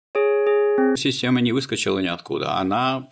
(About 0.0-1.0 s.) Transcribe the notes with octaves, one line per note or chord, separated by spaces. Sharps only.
G#4 C#5
G#4
C4